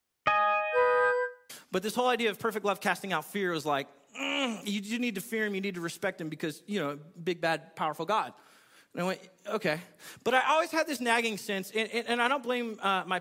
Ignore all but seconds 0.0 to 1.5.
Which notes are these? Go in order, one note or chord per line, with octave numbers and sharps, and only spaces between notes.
D#5 G#5
B4 G6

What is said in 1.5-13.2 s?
But this whole idea of perfect love casting out fear was like, mm, you, you need to fear him, you need to respect him because, you know, big, bad, powerful God. And I went, okay. But I always had this nagging sense, and, and, and I don't blame uh, my